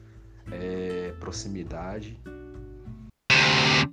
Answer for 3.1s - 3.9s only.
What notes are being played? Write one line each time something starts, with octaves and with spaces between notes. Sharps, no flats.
D2 C3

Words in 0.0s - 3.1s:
é proximidade.